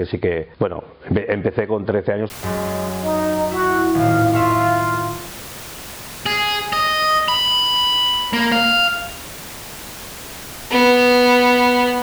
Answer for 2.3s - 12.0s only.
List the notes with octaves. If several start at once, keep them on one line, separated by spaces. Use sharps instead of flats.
F#2 G#3
D#4
E4 F#4
D#1 A2 F5
F4 E5 F5 C#6
G#4
D#5
B5
A#3
F5
B3